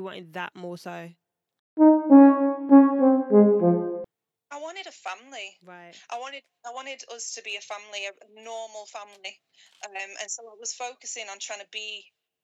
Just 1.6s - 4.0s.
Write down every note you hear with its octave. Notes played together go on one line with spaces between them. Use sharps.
D#4
C#4
C#4
C4
G#3
F3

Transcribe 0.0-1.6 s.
You wanted that more so,